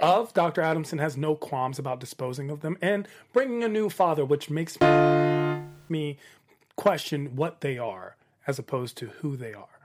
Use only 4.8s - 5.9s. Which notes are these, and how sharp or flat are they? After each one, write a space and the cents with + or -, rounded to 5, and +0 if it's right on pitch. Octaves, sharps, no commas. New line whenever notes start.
D3 +0 F4 +5 D#5 +0